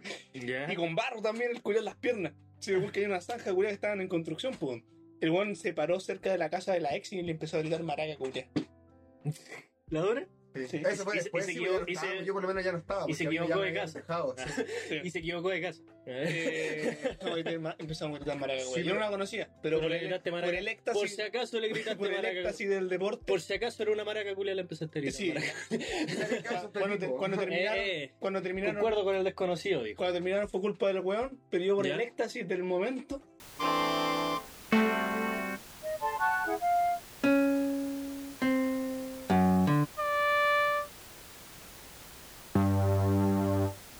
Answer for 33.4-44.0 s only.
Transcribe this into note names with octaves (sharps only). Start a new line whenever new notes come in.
E3 A3 C4 D4 C6 D6
G3 A3 C4 F#4
D#5
A4 D5 A5 C6
F#5 A5 C#6 F#6
E4 G#4 F#5
F5
C#4
C4
F#2
D3
D5
G2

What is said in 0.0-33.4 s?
Sí, y con barro también el culiao en las piernas. Sí, porque hay una zanja culiao que estaban en construcción, pues. El weón se paró cerca de la casa de la ex y le empezó a gritar maraca culia. ¿La dura? Sí. Eso fue Y se- después, y se sí, equivocó- yo, no y estaba, se- yo por lo menos ya no estaba. y se equivocó de casa. habían dejado, sí. Sí. Y se equivocó de casa. Eh, no, empezamos a gritar maraca culia. Sí, Yo no la conocía, pero, por, le el, por maraca. el éxtasis, Por si acaso le gritaste por el maraca. éxtasis del deporte. Por si acaso era una maraca culia, la empezaste a gritar. Sí. este cuando, te- tipo. cuando terminaron, Eh, eh. cuando terminaron, Concuerdo con el desconocido, dijo. cuando terminaron fue culpa del weón, pero yo por Ya. el éxtasis del momento,